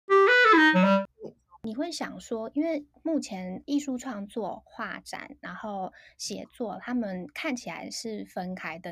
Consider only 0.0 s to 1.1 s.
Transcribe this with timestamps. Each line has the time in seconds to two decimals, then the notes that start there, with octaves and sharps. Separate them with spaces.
0.10 G4
0.28 B4
0.45 A4
0.53 E4
0.58 D#4
0.75 F#3
0.84 G3